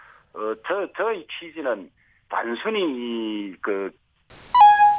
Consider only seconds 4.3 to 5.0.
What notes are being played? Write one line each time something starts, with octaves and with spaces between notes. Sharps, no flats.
B5
G#5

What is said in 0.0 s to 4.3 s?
어, 저 저의 취지는 단순히 그